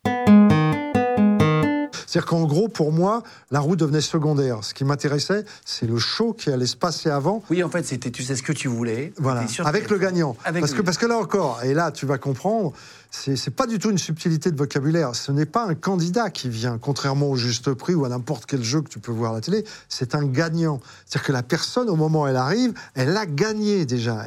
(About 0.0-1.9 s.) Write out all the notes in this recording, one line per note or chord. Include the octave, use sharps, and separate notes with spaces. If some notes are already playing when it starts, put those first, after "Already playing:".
B3
G#3
D#3
D4
B3
G#3
D#3
D4